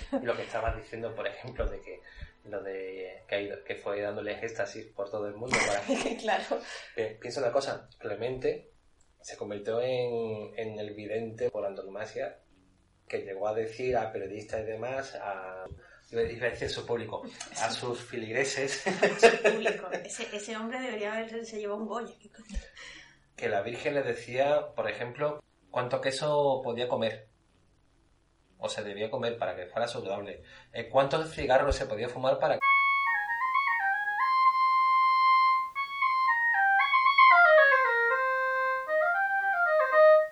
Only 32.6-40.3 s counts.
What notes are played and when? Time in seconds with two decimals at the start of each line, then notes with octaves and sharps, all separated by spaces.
32.62 C#6
33.07 A#5
33.14 G#5
33.28 A#5
33.41 C6
33.55 C#6
33.68 A#5
33.80 G5
33.94 G#5
34.06 G#5
34.20 C6
34.46 C6
35.76 C#6
36.02 C6
36.28 A#5
36.55 G5
36.80 C#6
36.93 C6
37.06 C#6
37.19 C6
37.32 F5
37.45 D#5
37.58 C#5
37.72 C5
37.85 A#4
38.11 C5
38.88 D#5
39.02 F5
39.14 G5
39.28 G5
39.41 G5
39.54 F5
39.66 D#5
39.80 C5
39.93 D#5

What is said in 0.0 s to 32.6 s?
Lo que estabas diciendo, por ejemplo, de que lo de que, que fue dándole éxtasis por todo el mundo para claro. Bien, piensa una cosa, Clemente se convirtió en, en el vidente por antonomasia que llegó a decir a periodistas y demás, a, iba a decir su público, a sus filigreses, Público. Ese, ese hombre debería haberse llevado un Goya. que la Virgen le decía, por ejemplo, cuánto queso podía comer o se debía comer para que fuera saludable, eh, cuántos cigarros se podía fumar para